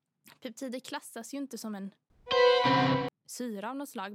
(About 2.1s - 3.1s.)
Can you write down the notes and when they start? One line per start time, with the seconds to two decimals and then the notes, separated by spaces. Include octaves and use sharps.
2.32 B4 C5 F#5 B5
2.65 C#3 C4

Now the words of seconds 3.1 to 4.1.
syra av något slag.